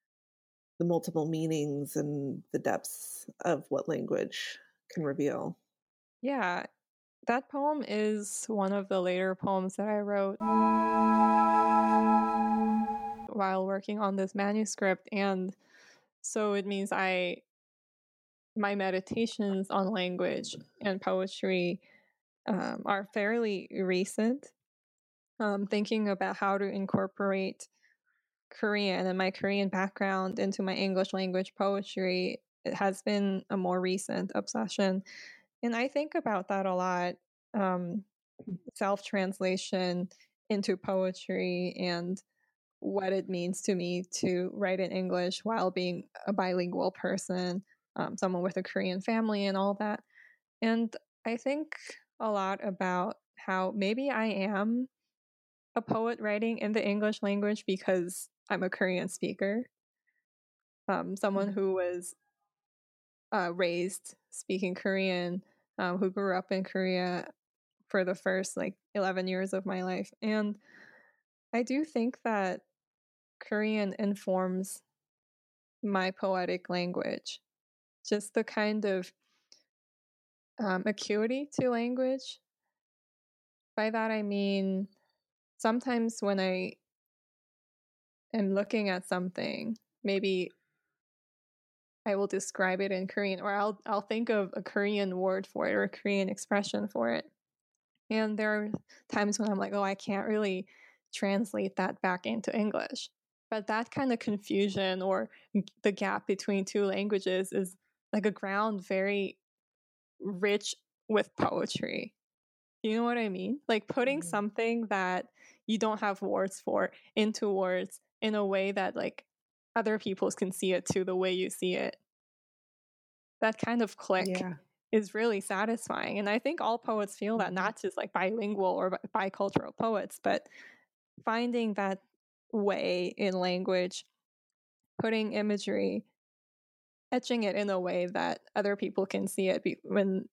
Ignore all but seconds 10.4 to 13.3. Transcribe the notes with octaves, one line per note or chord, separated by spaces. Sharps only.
A3 E4 G#5